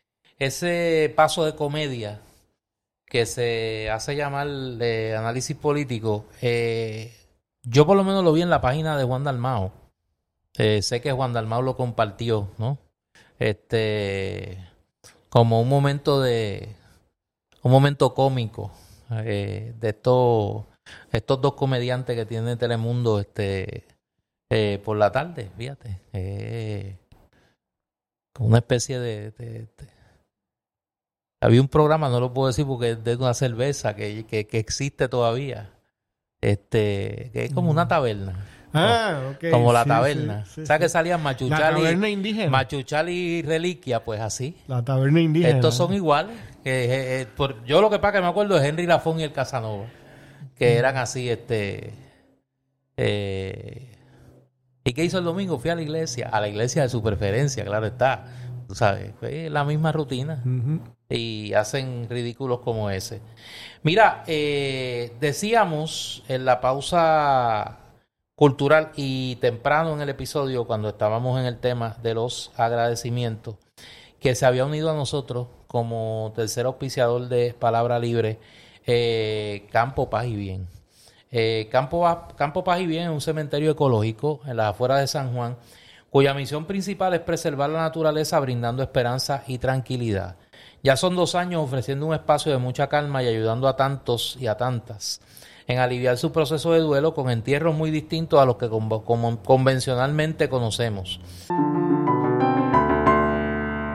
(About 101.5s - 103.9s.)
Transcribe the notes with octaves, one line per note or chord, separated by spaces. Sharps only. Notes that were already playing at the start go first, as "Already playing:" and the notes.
Already playing: F3 A5
D3
F3
D3
B2 B5
B2
C4 G5
C4
D2 B5
D2
D2 C6